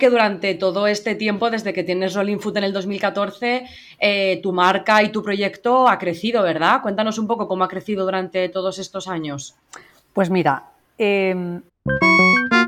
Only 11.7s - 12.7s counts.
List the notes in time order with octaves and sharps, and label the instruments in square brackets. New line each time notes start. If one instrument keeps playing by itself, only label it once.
[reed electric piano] C#2 C5 G6
[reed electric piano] F#3 E4 B5 [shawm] C#6
[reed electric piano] F#3
B3 G6
[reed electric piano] A#3 F#4 [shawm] F4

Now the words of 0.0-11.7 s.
que durante todo este tiempo, desde que tienes Rolling Food en el 2014, eh, tu marca y tu proyecto ha crecido, ¿verdad? Cuéntanos un poco cómo ha crecido durante todos estos años. Pues mira, eh,